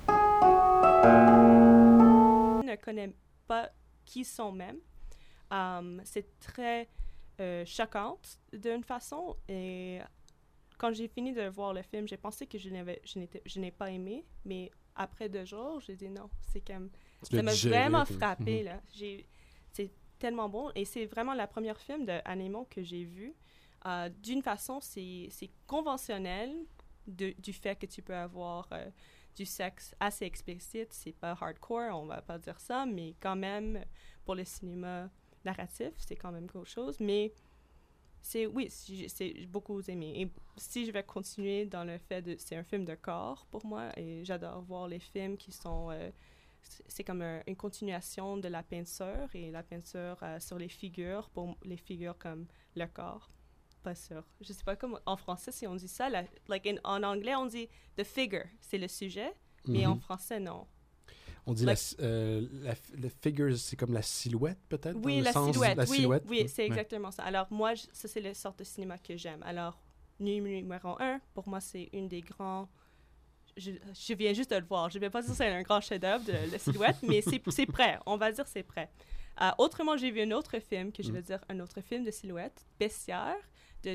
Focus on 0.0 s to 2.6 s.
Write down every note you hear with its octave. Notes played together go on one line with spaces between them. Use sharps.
G#4
F#4
E5
A#2
G#4
A4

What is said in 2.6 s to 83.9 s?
ne connaissent pas qui sont même, um, c'est très euh, choquante d'une façon. Et quand j'ai fini de voir le film, j'ai pensé que je n'avais, je n'étais, je n'ai pas aimé, mais après deux jours, j'ai dit non, c'est comme ça m'a vraiment frappé Mhm. là. J'ai, c'est tellement bon et c'est vraiment la première film de Anémon que j'ai vu. Euh, d'une façon, c'est, c'est conventionnel de- du fait que tu peux avoir euh, du sexe assez explicite. C'est pas hardcore, on va pas dire ça, mais quand même pour le cinéma narratif, c'est quand même quelque chose. Mais c'est oui, j'ai- c'est j'ai beaucoup aimé. Et si je vais continuer dans le fait de, c'est un film de corps pour moi et j'adore voir les films qui sont euh, c'est comme un- une continuation de la peinture et la peinture euh, sur les figures pour les figures comme le corps. Pas sûr. Je sais pas comment en français si on dit ça. la- like in- en anglais on dit the figure, c'est le sujet, mais en français non. On dit la, euh, la, le figure, c'est comme la silhouette, peut-être? Oui, le la sens- silhouette. La oui, silhouette. oui, c'est Ouais. exactement ça. Alors, moi, je- ça, c'est le sorte de cinéma que j'aime. Alors, Nuit numéro un, pour moi, c'est une des grands. Je, je viens juste de le voir. Je ne vais pas dire que c'est un grand chef-d'œuvre de la silhouette, mais c'est c'est prêt. On va dire c'est prêt. Euh, autrement, j'ai vu un autre film, que je vais Mm. dire un autre film de silhouette, Bestiaire, de